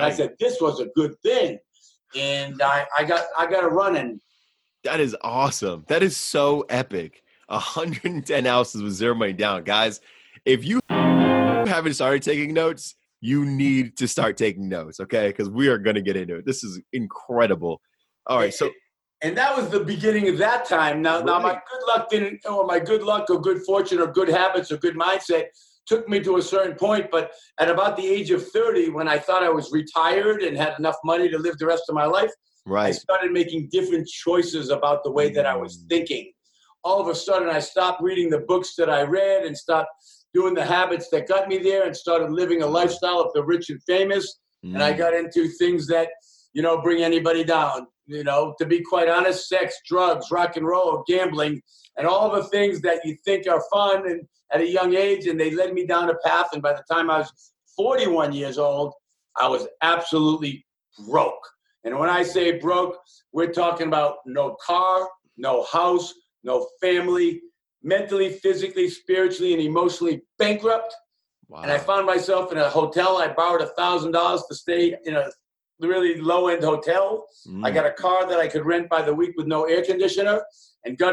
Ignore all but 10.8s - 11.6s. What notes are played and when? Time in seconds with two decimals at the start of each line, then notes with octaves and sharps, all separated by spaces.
10.90 F2 C3 G#3 D#4
11.18 G#2 G#3 C4 F4
11.46 A#2 A#3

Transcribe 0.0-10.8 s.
And I said, this was a good thing and I, I got I got a running. That is awesome. That is so epic. 110 houses with zero money down, guys. If you